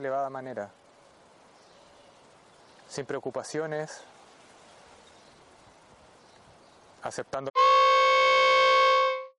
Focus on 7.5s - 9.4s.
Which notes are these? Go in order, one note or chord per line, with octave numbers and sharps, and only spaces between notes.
C5 C#6